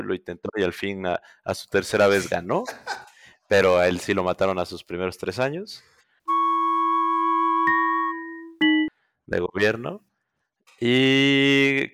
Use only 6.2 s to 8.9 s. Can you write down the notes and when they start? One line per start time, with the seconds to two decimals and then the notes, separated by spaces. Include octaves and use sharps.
6.28 E4 C#6
7.67 A#6
8.61 D#4 B6 F#7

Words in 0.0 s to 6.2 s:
lo intentó y al fin a, su tercera vez ganó, pero a él sí lo mataron a sus primeros tres años